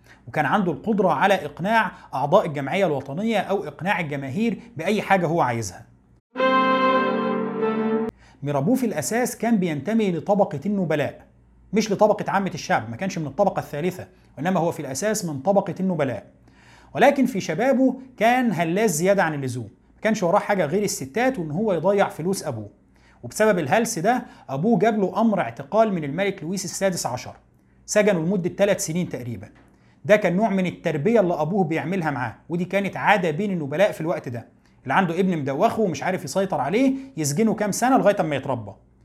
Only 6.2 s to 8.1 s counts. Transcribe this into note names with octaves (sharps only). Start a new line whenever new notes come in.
D3 G3 A#3 C4 C5
A3 A4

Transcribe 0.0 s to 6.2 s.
وكان عنده القدرة على إقناع أعضاء الجمعية الوطنية أو إقناع الجماهير بأي حاجة هو عايزها.